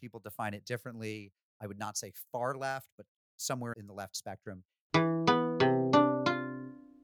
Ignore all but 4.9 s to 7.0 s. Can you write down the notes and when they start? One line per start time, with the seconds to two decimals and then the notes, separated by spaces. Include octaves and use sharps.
4.94 E3
5.27 B3
5.60 C3
5.93 D4
6.26 F4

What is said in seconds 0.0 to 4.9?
People define it differently. I would not say far left, but somewhere in the left spectrum.